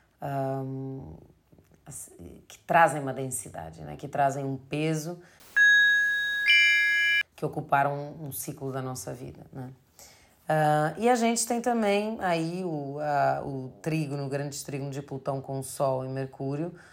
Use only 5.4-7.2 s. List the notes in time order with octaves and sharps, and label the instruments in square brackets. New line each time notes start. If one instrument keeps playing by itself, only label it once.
[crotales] G#6
C7 D7 F#7